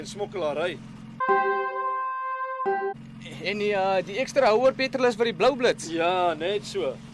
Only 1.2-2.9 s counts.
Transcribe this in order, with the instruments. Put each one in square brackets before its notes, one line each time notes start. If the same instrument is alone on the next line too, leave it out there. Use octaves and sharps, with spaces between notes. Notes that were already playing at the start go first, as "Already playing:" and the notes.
Already playing: [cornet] C5
[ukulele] G4
[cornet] C5
[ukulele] G4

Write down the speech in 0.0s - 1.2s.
en smokkelary.